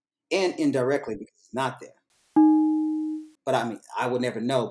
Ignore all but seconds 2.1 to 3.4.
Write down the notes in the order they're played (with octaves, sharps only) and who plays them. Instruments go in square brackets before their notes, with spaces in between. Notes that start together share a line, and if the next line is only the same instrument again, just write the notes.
[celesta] D#4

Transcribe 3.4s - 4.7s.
But I mean, I would never know.